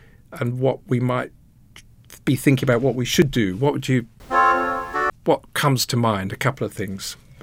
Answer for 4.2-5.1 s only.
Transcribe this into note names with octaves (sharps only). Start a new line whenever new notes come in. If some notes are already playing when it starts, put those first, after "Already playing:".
C4 F4 A4 C#5
D4 F#4 A4 D5